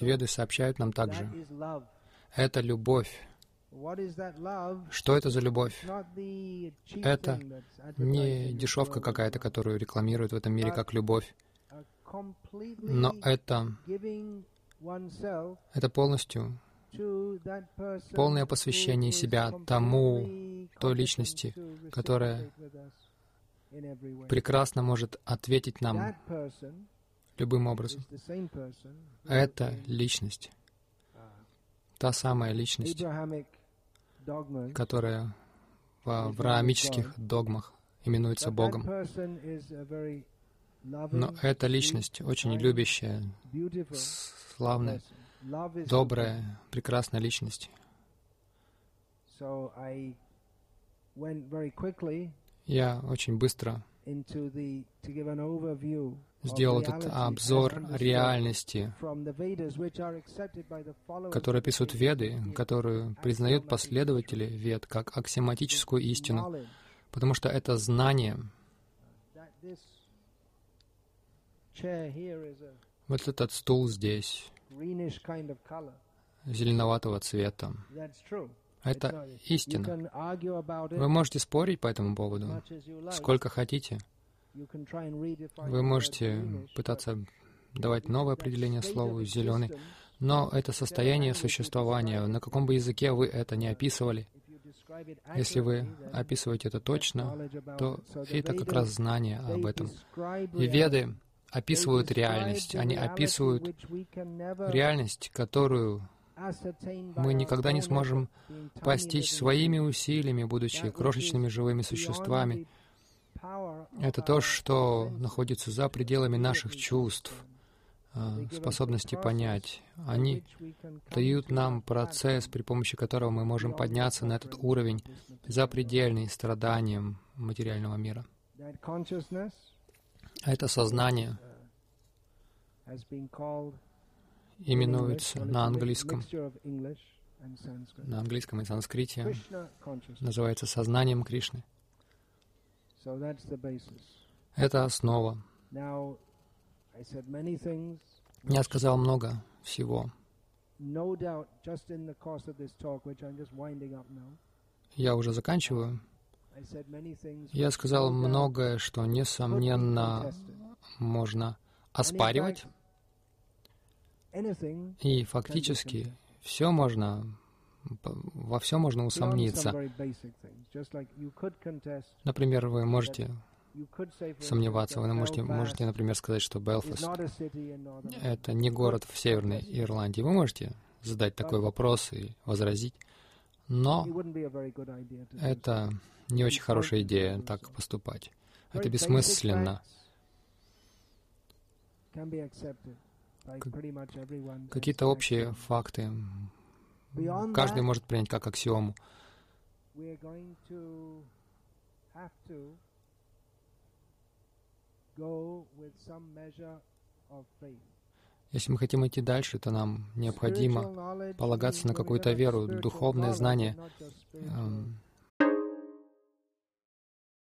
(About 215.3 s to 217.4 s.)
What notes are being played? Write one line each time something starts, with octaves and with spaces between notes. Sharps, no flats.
D4 D#4 G#4 C5 C#5 D#5